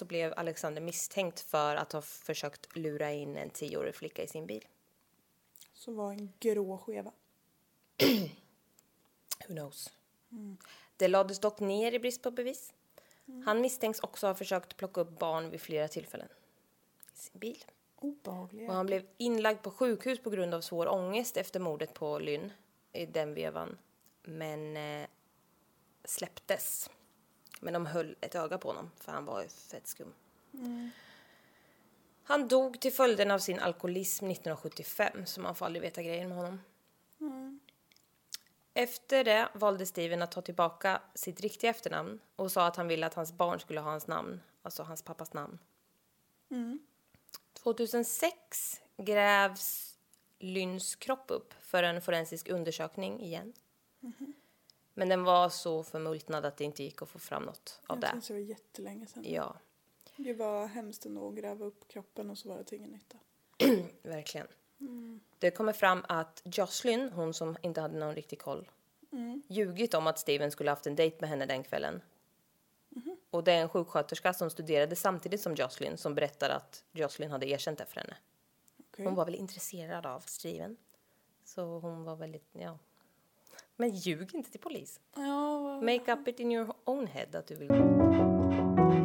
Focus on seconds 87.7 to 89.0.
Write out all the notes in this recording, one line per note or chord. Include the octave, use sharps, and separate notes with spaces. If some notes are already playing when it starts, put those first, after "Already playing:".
Already playing: F#2 A#2 C#4
F#3 D4
F#2 E4
F#3
F#2
F#3
E3 F#4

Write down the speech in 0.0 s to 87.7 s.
blev Alexander misstänkt för att ha försökt lura in en tioårig flicka i sin bil. Så var en grå skeva. Who knows? Det lades dock ner i brist på bevis. Han misstänks också ha försökt plocka upp barn vid flera tillfällen i sin bil. Obehagliga. Och han blev inlagd på sjukhus på grund av svår ångest efter mordet på Lynn i den vevan. Men eh, släpptes. Men de höll ett öga på honom för han var ju fett skum. Han dog till följden av sin alkoholism 1975 så man får aldrig veta grejen med honom. Efter det valde Steven att ta tillbaka sitt riktiga efternamn och sa att han ville att hans barn skulle ha hans namn, alltså hans pappas namn. 2006 grävs Lynns kropp upp för en forensisk undersökning igen. Men den var så förmultnad att det inte gick att få fram något av Jag det. syns det var jättelänge sedan. Ja, Det var hemskt ändå att gräva upp kroppen och så var det till ingen nytta. verkligen. Det kommer fram att Jocelyn, hon som inte hade någon riktig koll, ljugit om att Steven skulle haft en dejt med henne den kvällen. Och det är en sjuksköterska som studerade samtidigt som Jocelyn som berättar att Jocelyn hade erkänt det för henne. Okej. Hon var väl intresserad av Steven. Så hon var väldigt, ja. Men ljug inte till polisen. Ja, Make up it in your own head att du vill